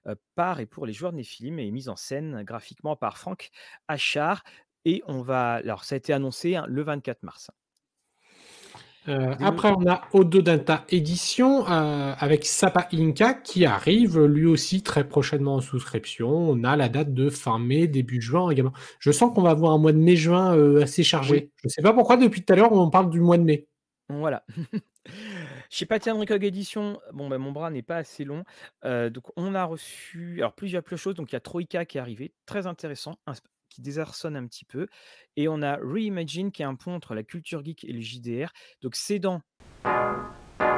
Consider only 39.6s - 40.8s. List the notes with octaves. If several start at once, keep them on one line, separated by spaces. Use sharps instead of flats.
B2 G#3 D4 F4
B2 G#3 D4 F4